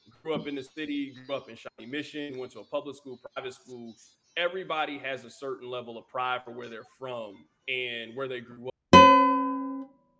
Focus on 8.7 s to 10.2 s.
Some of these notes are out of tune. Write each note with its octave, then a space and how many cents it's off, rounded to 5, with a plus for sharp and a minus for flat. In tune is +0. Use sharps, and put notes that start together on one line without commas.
C#4 -45 B4 +40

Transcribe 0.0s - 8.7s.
grew up in the city, grew up in Shawnee Mission, went to a public school, private school. Everybody has a certain level of pride for where they're from and where they grew